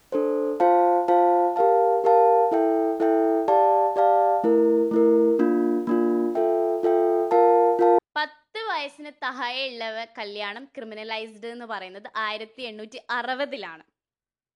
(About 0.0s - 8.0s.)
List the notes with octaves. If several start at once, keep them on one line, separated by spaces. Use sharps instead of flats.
D4 A4 C5
F4 C5 F5 A5
F4 C5 F5 A5
G4 A#4 F5 A5
G4 A#4 F5 A5
E4 A4 E5 G5
E4 A4 E5 G5
G4 D5 F5 A5
G4 D5 F5 A5
A3 E4 A#4
A3 E4 A#4
A#3 D4 F4
A#3 D4 F4
F4 A4 E5 G5
F4 A4 E5 G5
F4 A#4 F5 A5
F4 A#4 F5 A5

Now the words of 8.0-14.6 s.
പത്ത് വയസ്സിന് താഴെയുള്ളവ കല്യാണം ക്രിമിനലൈസ്ഡ് എന്ന് പറയുന്നത് ആയിരത്തി എണ്ണൂറ്റി അറുപതിലാണ്